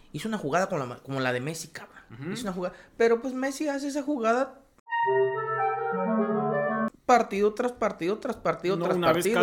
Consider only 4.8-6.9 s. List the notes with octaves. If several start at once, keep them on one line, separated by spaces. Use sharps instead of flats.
A#5
C3
A4
G5
A#4
F#3
A3
G#4
D3
D5
A3